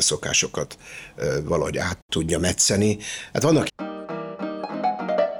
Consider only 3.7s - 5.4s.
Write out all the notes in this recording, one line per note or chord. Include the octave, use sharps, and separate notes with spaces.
G3 A#3 D#4
E3 G3 A#3
G3 A#3 D#4
G#5
E3 G#3 C4 D#4
F#5 G#5
F#3 A#3 D#4
D#5 F5
D5 E5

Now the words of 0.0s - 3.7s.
szokásokat valahogy át tudja metszeni. Hát vannak